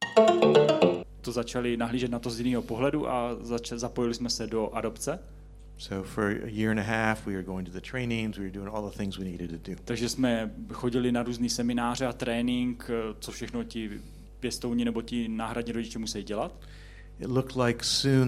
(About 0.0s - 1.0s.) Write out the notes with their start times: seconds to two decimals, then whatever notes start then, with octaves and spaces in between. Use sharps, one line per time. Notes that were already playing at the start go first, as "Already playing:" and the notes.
0.02 A#5
0.17 A3
0.28 F4
0.42 D2
0.55 D3
0.69 D#4
0.82 F2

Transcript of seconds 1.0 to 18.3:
to začali nahlížet na to z jiného pohledu a zač- zapojili jsme se do adopce. So for a year and a half, we were going to the trainings, we were doing all the things we needed to do. Takže jsme chodili na různé semináře a trénink, eh, co všechno ti pěstouni nebo ti náhradní rodiče musí dělat. It looked like soon